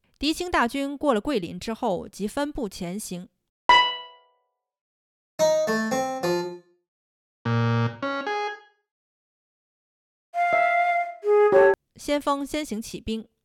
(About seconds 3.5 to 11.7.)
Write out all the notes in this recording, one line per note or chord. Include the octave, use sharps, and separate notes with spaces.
B5
D#4
A3
C4
F3
A#2
C#4
G#4
F5
E5
G#4
G4 A4 C#5